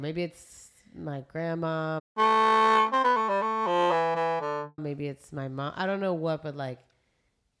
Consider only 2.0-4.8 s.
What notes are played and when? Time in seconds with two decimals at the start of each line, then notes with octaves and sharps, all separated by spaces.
2.18 A3
2.92 C4
3.04 B3
3.16 A3
3.29 G3
3.42 A3
3.67 F3
3.91 E3
4.15 E3
4.41 D3